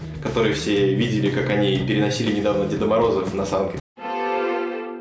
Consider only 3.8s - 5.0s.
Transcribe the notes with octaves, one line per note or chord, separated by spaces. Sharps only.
B3 F4 G4 A4 C5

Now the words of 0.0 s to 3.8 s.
которые все видели, как они переносили недавно Деда Морозов на санках.